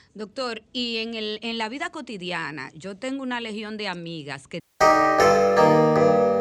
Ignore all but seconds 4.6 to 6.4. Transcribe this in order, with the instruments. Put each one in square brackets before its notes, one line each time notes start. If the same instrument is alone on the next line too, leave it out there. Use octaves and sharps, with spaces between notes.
[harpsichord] D3 D#4 G4
G2 F4 A4
D#3 A#3
G2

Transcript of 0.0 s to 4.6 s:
Doctor, y en, el, en la vida cotidiana, yo tengo una legión de amigas que